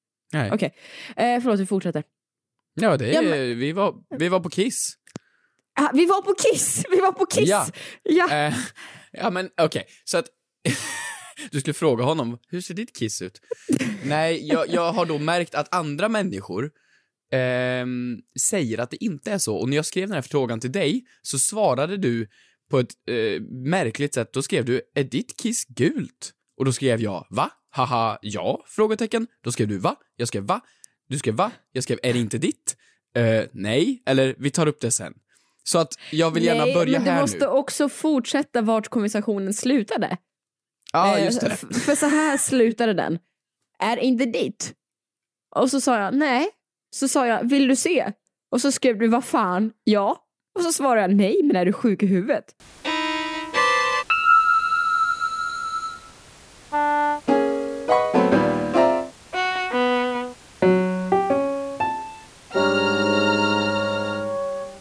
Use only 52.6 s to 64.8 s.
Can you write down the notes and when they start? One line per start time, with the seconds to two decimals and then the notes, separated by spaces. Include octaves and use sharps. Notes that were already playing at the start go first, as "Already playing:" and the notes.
52.85 D#4 E4
53.54 B4 C5 D5 A5 C6
54.10 E6 F6
56.73 D4
57.28 A#3 C#4 G#4
57.88 B4 D#5 F#5 B5 C#6
58.14 F#3 A3 B3 C4
58.32 D#2 A#2 G3 B3 D5
58.74 C4 F4 D5 E5 A#5
59.34 F#4
59.72 B3
60.62 F#3
61.12 G4
61.30 C#4
61.80 A5
62.54 G#2 G3 D4 C#5 A#5 F6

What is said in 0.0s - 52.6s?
Nej. Okej, eh, förlåt vi fortsätter. Ja, det är, Ja, men- vi, var, vi var på Kiss. Ah, vi var på Kiss! Vi var på Kiss! Ja. Ja. Eh, ja, men okej. Så att... du skulle fråga honom, hur ser ditt kiss ut? Nej, jag, jag har då märkt att andra människor ehm, säger att det inte är så. Och när jag skrev den här frågan till dig så svarade du på ett eh, märkligt sätt. Då skrev du, är ditt kiss gult? Och då skrev jag, va? Haha, ja? Frågetecken. Då skrev du, va? Jag skrev, va? Du skrev, va? Jag skrev, är det inte ditt? Eh, nej, eller vi tar upp det sen. Så att jag vill gärna Nej, börja men du här måste nu. också fortsätta vart konversationen slutade. Ja, Eh, just det. För så här slutade den. Är inte ditt? Och så sa jag nej. Så sa jag, vill du se? Och så skrev du, vad fan, ja. Och så svarade jag, nej, men är du sjuk i huvudet?